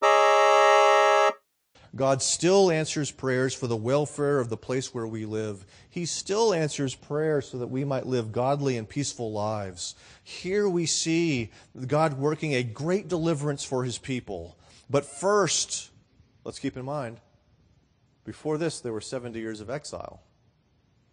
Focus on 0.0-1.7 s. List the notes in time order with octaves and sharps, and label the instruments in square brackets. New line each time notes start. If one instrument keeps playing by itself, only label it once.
[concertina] G#4 C#5 D#5 A#5 D6 E6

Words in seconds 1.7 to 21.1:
God still answers prayers for the welfare of the place where we live. He still answers prayers so that we might live godly and peaceful lives. Here we see God working a great deliverance for his people. But first, let's keep in mind, before this, there were 70 years of exile.